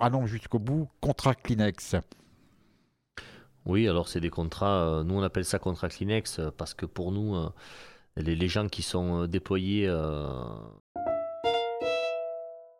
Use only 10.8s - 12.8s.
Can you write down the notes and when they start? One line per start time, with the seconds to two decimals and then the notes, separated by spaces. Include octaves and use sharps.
10.96 F5
11.06 E5
11.44 A#4 F5
11.81 B4 E5